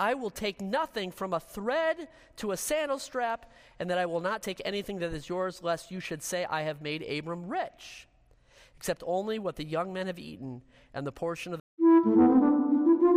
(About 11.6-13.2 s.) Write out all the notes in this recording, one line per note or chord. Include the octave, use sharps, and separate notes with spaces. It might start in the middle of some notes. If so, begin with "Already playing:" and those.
E4
A3
B3
C4
D4
D4
E4
F4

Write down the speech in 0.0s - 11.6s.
I will take nothing from a thread to a sandal strap, and that I will not take anything that is yours, lest you should say, I have made Abram rich, except only what the young men have eaten, and the portion of